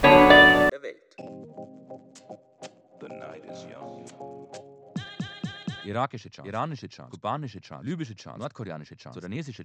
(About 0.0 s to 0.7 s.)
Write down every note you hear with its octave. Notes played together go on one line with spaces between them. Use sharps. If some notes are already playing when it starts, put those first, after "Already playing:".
D3 F#3 B3 D4 C#5
D5